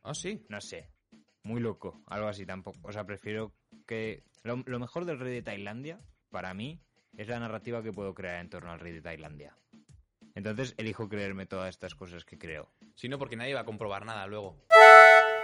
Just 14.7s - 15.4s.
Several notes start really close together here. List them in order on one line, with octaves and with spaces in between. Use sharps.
E5 A4 F#5